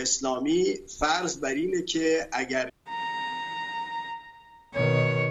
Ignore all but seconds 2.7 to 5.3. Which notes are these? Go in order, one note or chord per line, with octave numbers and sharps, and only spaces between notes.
A#5
B2 D#3 C#5